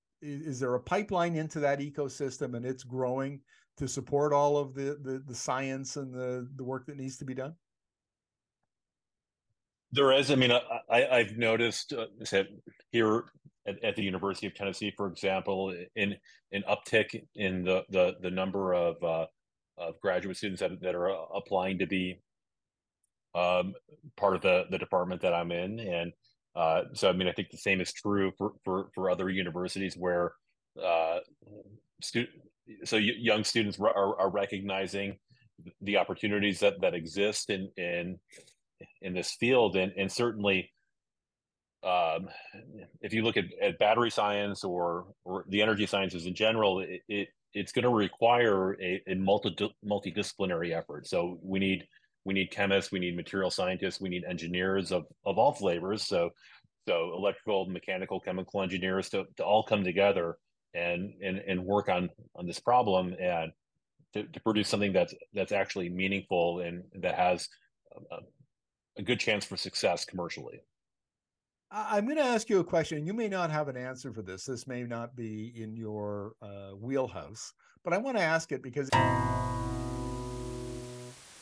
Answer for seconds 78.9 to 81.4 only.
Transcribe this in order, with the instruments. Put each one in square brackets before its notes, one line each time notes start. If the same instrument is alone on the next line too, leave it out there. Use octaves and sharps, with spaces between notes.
[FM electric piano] G#1 C4 E4 [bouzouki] B2 [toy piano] D#5 A#5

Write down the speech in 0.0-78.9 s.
is there a pipeline into that ecosystem and it's growing to support all of the the, the science and the the work that needs to be done there is i mean I i, have noticed uh, here at, at, the university of tennessee for example in an uptick in the the, the number of uh, of graduate students that, that are applying to be um, part of the the department that i'm in and uh, so, I mean, I think the same is true for for, for other universities where uh, stu- so young students are, are recognizing the opportunities that, that exist in in in this field, and and certainly. Um, if you look at, at battery science or or the energy sciences in general, it, it it's going to require a, a multi multidisciplinary effort. So we need we need chemists, we need material scientists, we need engineers of, of all flavors. So, so electrical, mechanical, chemical engineers to, to all come together and, and, and work on, on this problem and to, to produce something that's, that's actually meaningful and that has a, a good chance for success commercially. I'm going to ask you a question. You may not have an answer for this. This may not be in your uh, wheelhouse, but I want to ask it because